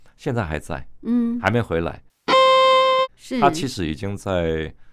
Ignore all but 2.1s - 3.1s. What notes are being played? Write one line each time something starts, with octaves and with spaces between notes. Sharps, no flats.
C5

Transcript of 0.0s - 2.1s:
现在还在，嗯还没回来。